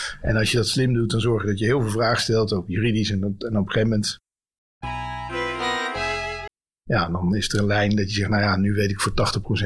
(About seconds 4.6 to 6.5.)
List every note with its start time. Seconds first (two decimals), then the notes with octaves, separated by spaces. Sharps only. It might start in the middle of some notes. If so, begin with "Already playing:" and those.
4.83 B1 E4 G#5 A#5
5.30 C4 E4 F4 B4
5.59 B3 A#4 A#6
5.95 F1 G#4 E5 G#5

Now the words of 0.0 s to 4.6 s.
En als je dat slim doet, dan zorg je dat je heel veel vragen stelt, ook juridisch. En, en op een gegeven moment